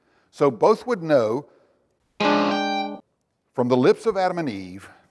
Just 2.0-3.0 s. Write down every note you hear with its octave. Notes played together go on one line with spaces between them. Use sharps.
C#2 F3 G#3 D4
G5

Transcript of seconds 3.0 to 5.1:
from the lips of Adam and Eve